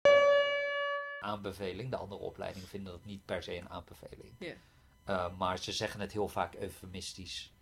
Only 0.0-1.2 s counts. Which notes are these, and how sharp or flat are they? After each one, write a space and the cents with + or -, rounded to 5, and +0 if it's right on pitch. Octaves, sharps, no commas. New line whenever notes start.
C#5 +45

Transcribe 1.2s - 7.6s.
aanbeveling. De andere opleidingen vinden dat niet per se een aanbeveling. Eh, maar ze zeggen het heel vaak eufemistisch.